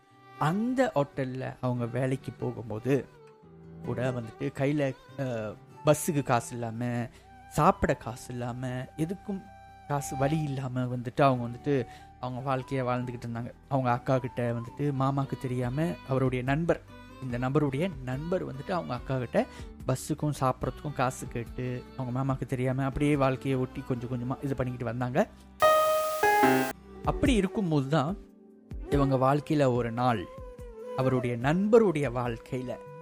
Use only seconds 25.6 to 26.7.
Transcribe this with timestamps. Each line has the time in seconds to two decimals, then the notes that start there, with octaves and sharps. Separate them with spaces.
25.62 D#5
26.23 G#4
26.43 C3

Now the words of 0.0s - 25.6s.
அந்த ஹோட்டலில் அவங்க வேலைக்கு போகும்போது கூட வந்துட்டு கையில் பஸ்ஸுக்கு காசு இல்லாமல் சாப்பிட காசு இல்லாமல் எதுக்கும் காசு வழி இல்லாமல் வந்துட்டு அவங்க வந்துட்டு அவங்க வாழ்க்கையை வாழ்ந்துக்கிட்டு இருந்தாங்க. அவங்க அக்கா கிட்ட வந்துட்டு மாமாவுக்கு தெரியாமல் அவருடைய நண்பர் இந்த நபருடைய நண்பர் வந்துட்டு அவங்க அக்கா கிட்ட பஸ்ஸுக்கும் சாப்பிட்றதுக்கும் காசு கேட்டு அவங்க மாமாவுக்கு தெரியாமல் அப்படியே வாழ்க்கையை ஒட்டி கொஞ்சம் கொஞ்சமாக இது பண்ணிக்கிட்டு வந்தாங்க.